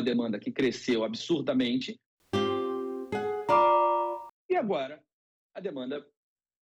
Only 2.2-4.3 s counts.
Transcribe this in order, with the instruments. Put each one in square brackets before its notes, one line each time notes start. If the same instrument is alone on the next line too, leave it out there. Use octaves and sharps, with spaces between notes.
[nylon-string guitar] C4 F4 G4
G#4 F#5
[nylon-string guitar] F4 D5 F5 [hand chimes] A#5 B5 D6